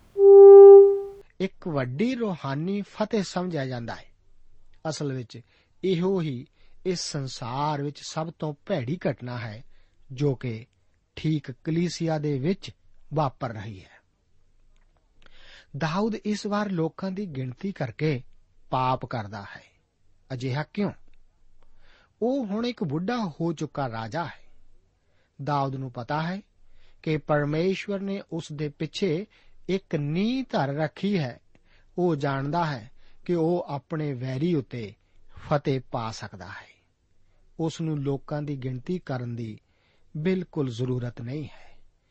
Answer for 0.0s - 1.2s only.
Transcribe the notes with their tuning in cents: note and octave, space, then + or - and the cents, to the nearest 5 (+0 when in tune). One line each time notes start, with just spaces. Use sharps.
G4 +20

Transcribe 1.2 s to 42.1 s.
ਇੱਕ ਵੱਡੀ ਰੋਹਾਨੀ ਫਤਿਹ ਸਮਝਿਆ ਜਾਂਦਾ ਹੈ। ਅਸਲ ਵਿੱਚ ਇਹੋ ਹੀ ਇਸ ਸੰਸਾਰ ਵਿੱਚ ਸਭ ਤੋਂ ਭੈੜੀ ਘਟਨਾ ਹੈ, ਜੋ ਕਿ ਠੀਕ ਕਲੀਸਿਆ ਦੇ ਵਿੱਚ ਵਾਪਰ ਰਹੀ ਹੈ। ਦਾਊਦ ਇਸ ਵਾਰ ਲੋਕਾਂ ਦੀ ਗਿਣਤੀ ਕਰਕੇ ਪਾਪ ਕਰਦਾ ਹੈ। ਅਜਿਹਾ ਕਿਉਂ? ਉਹ ਹੁਣ ਇੱਕ ਬੁੱਢਾ ਹੋ ਚੁੱਕਾ ਰਾਜਾ ਹੈ। ਦਾਊਦ ਨੂੰ ਪਤਾ ਹੈ ਕਿ ਪਰਮੇਸ਼ਵਰ ਨੇ ਉਸ ਦੇ ਪਿੱਛੇ ਇੱਕ ਨੀਂਹ ਧਰ ਰੱਖੀ ਹੈ। ਉਹ ਜਾਣਦਾ ਹੈ ਕਿ ਉਹ ਆਪਣੇ ਵੈਰੀ ਉਤੇ ਫਤਿਹ ਪਾ ਸਕਦਾ ਹੈ। ਉਸ ਨੂੰ ਲੋਕਾਂ ਦੀ ਗਿਣਤੀ ਕਰਨ ਦੀ ਬਿਲਕੁਲ ਜ਼ਰੂਰਤ ਨਹੀਂ ਹੈ।